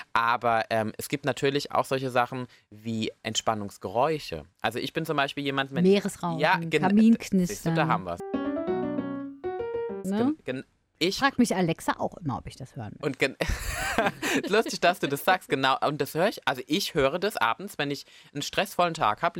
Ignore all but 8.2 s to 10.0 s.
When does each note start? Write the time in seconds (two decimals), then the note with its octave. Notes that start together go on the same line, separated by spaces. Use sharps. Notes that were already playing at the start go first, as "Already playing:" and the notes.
Already playing: G4
8.34 C#4
8.45 D4
8.56 E4
8.67 B2 F#3 F#4
8.83 D4
8.98 C#4
9.44 F#4
9.59 A#4
9.74 A#4
9.89 G3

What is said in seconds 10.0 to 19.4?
ne? Ich Fragt mich Alexa auch immer, ob ich das hören will. und lustig, dass du das sagst, genau. Und das höre ich, also ich höre das abends, wenn ich einen stressvollen Tag habe,